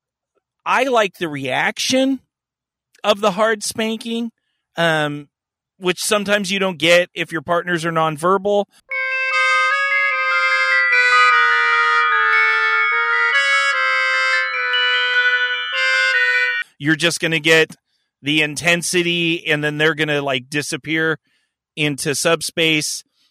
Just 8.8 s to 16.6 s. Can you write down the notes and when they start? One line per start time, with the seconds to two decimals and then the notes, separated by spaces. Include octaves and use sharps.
8.91 C5 C#7
9.12 E7
9.31 C5 D#6
9.51 D#6
9.71 C#5 G#6
9.91 C7
10.11 C5 D7
10.31 F6
10.51 G#6
10.72 B6
10.92 B4 D7
11.12 D#6
11.32 A#4 F#6
11.52 A6
11.72 F6
11.92 F6
12.12 A4 G#6
12.33 C#7
12.53 F6
12.73 F6
12.92 A#4 G#6
13.13 B6
13.33 C#5 F#7
13.53 E6
13.73 C5 G#6
13.93 C#7
14.14 A6
14.33 A6
14.54 B4 D7
14.73 F#7
14.94 G7
15.14 F#6
15.33 A6
15.54 D7
15.73 C5 F7
15.94 F#6
16.13 B4 A#6
16.34 D7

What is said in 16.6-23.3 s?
You're just going to get the intensity and then they're going to like disappear into subspace